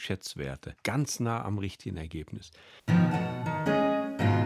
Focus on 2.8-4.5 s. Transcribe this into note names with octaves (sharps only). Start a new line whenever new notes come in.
B2 D#3 F3
B2 F3 F#5 A5
D#3
G#3 C#4 G#4 D#5
G#2 B2 D#3 F4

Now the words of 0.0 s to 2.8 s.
Schätzwerte ganz nah am richtigen Ergebnis.